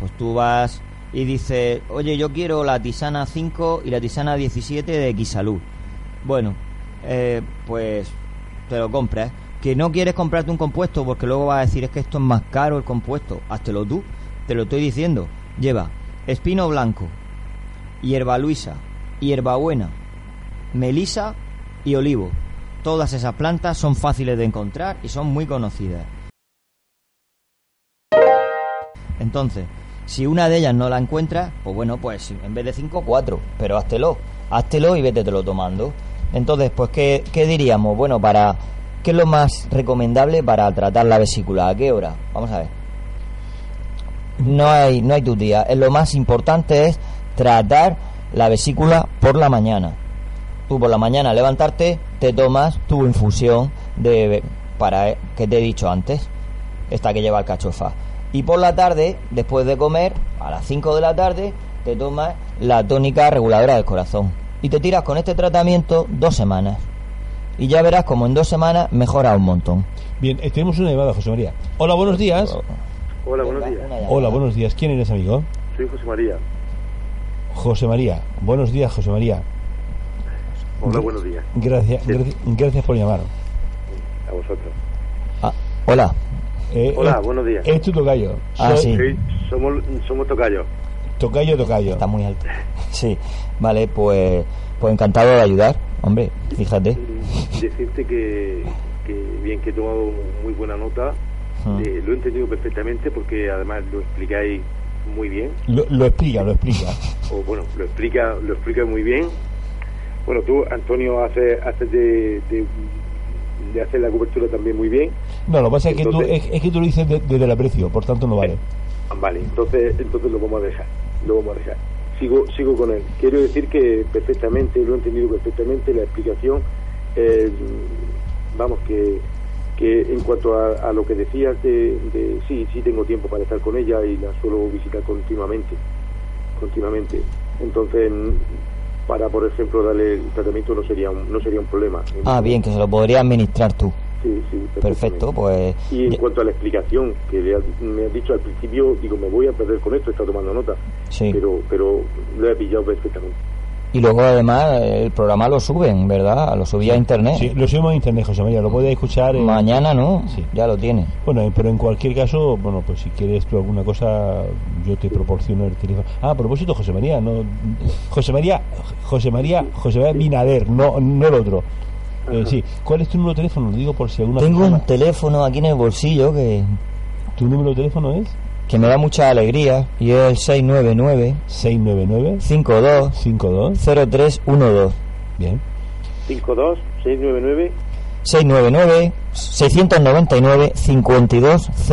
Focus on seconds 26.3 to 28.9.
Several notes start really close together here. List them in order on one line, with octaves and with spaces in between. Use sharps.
D#5 A#4 C5 G5